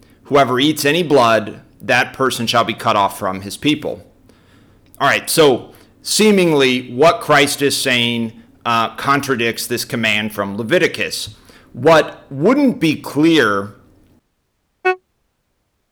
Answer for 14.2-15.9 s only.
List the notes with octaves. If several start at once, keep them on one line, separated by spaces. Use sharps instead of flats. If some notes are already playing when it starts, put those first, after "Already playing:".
F#4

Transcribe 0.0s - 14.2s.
Whoever eats any blood, that person shall be cut off from his people. All right, so seemingly what Christ is saying uh, contradicts this command from Leviticus. What wouldn't be clear